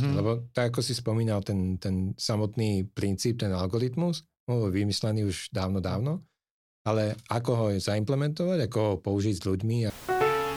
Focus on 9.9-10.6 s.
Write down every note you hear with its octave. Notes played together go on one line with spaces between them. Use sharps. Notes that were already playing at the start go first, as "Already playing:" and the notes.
F#4
C#3 A4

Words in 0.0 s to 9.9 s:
Mm-hmm. Lebo tak, jako si spomínal, ten, ten samotný princíp, ten algoritmus, bol vymyslený už dávno, dávno, ale ako ho zaimplementovať, ako ho použiť s ľuďmi,